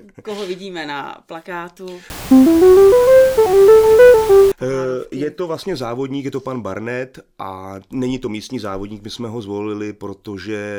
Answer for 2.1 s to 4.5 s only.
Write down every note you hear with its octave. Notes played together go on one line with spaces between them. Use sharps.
C4
E4
F#4
G4
B4
C5
A4
F#4
G4
A4
A4
B4
A4
G4